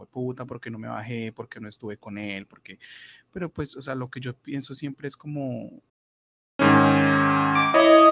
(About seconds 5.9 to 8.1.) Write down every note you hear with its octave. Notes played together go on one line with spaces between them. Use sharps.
G#2 D#3 C#4
D6
E4 C#5 D#5 B5